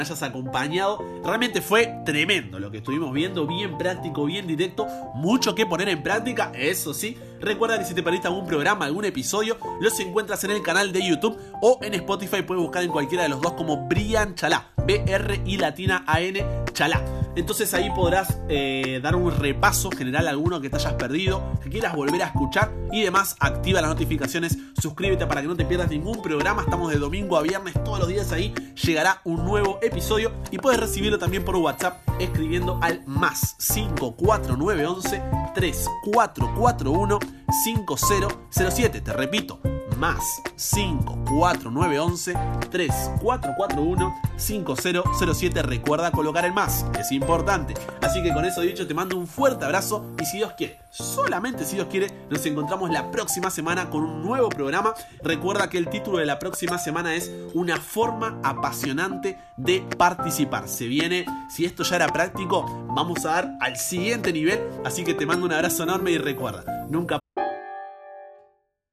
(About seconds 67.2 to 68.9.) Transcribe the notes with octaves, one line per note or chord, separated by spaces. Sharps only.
F#4 G#4 D5 G5 G#5